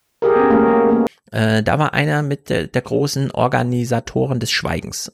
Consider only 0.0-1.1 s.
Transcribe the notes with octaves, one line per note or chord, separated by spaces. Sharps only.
G4 G#4 A#4
B3 C#4
A3 A#3 C#4 G#4 A#4
G#3
G#3 A#3 B3